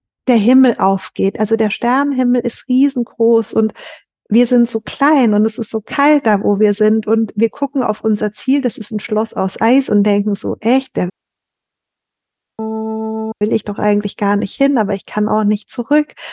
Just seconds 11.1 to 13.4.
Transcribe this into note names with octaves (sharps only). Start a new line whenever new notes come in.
A3